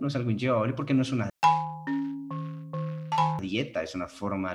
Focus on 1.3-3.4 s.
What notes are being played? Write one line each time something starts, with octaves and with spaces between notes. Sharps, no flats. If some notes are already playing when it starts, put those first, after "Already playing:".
D#3 G#5 B5
C#4
D#3
D#3
A5
D#3 G#5 B5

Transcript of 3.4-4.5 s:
dieta, es una forma de